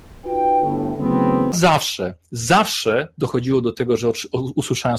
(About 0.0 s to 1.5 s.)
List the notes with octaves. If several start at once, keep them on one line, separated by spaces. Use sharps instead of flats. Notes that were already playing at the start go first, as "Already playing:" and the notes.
D#4 F4 F#4 B4 G5
G1 A2
C#3 E3 F#3 A3 B3 C4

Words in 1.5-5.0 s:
zawsze, zawsze dochodziło do tego, że usłyszałem